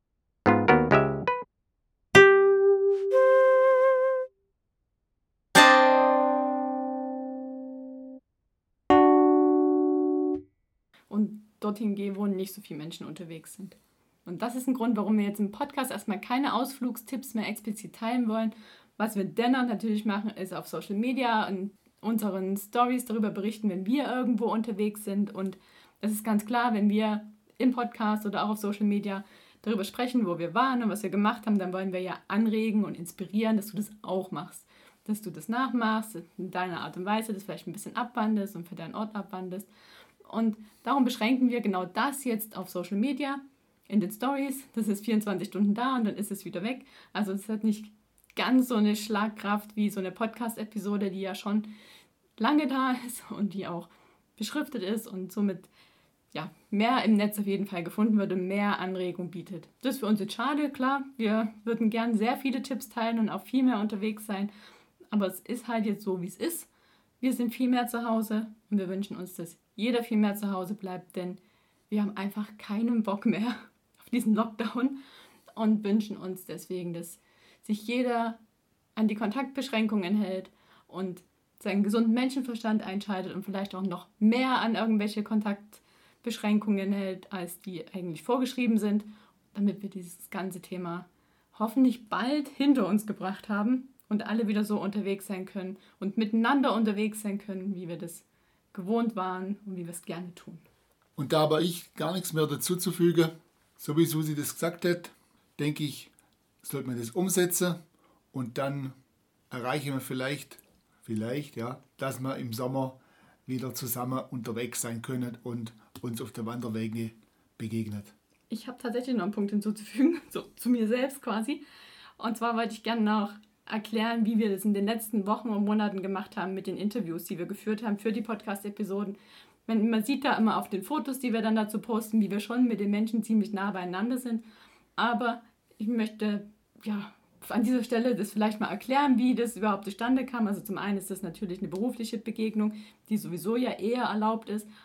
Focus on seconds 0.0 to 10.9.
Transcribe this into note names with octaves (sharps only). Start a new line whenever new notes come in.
G#2 B3 F4
D#2 B3 F#4 A#4
C#2 G#3 G4 E5
B4
G4
C5
C4 D4 C5 D5 D#5 A5
D4 F#4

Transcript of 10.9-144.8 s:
und dorthin gehe, wo nicht so viele Menschen unterwegs sind. Und das ist ein Grund, warum wir jetzt im Podcast erstmal keine Ausflugstipps mehr explizit teilen wollen. Was wir dennoch natürlich machen, ist auf Social Media und unseren Stories darüber berichten, wenn wir irgendwo unterwegs sind. Und es ist ganz klar, wenn wir im Podcast oder auch auf Social Media darüber sprechen, wo wir waren und was wir gemacht haben, dann wollen wir ja anregen und inspirieren, dass du das auch machst. Dass du das nachmachst, in deiner Art und Weise, das vielleicht ein bisschen abwandest und für deinen Ort abwandest. Und darum beschränken wir genau das jetzt auf Social Media, in den Stories. Das ist 24 Stunden da und dann ist es wieder weg. Also es hat nicht ganz so eine Schlagkraft wie so eine Podcast-Episode, die ja schon lange da ist und die auch beschriftet ist und somit ja, mehr im Netz auf jeden Fall gefunden wird und mehr Anregung bietet. Das ist für uns jetzt schade, klar. Wir würden gern sehr viele Tipps teilen und auch viel mehr unterwegs sein. Aber es ist halt jetzt so, wie es ist. Wir sind viel mehr zu Hause und wir wünschen uns, dass jeder viel mehr zu Hause bleibt, denn wir haben einfach keinen Bock mehr auf diesen Lockdown und wünschen uns deswegen, dass sich jeder an die Kontaktbeschränkungen hält und seinen gesunden Menschenverstand einschaltet und vielleicht auch noch mehr an irgendwelche Kontaktbeschränkungen Beschränkungen hält, als die eigentlich vorgeschrieben sind, damit wir dieses ganze Thema hoffentlich bald hinter uns gebracht haben und alle wieder so unterwegs sein können und miteinander unterwegs sein können, wie wir das gewohnt waren und wie wir es gerne tun. Und da aber ich gar nichts mehr dazu zu fügen, so wie Susi das gesagt hat, denke ich, sollte man das umsetzen und dann erreichen wir vielleicht, vielleicht, ja, dass wir im Sommer wieder zusammen unterwegs sein können und uns auf der Wanderwege begegnet. Ich habe tatsächlich noch einen Punkt hinzuzufügen, so zu mir selbst quasi. Und zwar wollte ich gerne noch erklären, wie wir das in den letzten Wochen und Monaten gemacht haben mit den Interviews, die wir geführt haben für die Podcast-Episoden. Man sieht da immer auf den Fotos, die wir dann dazu posten, wie wir schon mit den Menschen ziemlich nah beieinander sind. Aber ich möchte ja an dieser Stelle das vielleicht mal erklären, wie das überhaupt zustande kam. Also zum einen ist das natürlich eine berufliche Begegnung, die sowieso ja eher erlaubt ist,